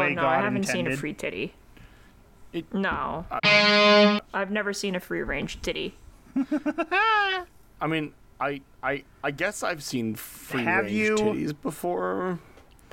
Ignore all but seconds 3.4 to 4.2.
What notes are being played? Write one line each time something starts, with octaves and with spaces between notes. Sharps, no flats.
G#3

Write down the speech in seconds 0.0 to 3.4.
way no, God I haven't intended. seen a free titty. It- no,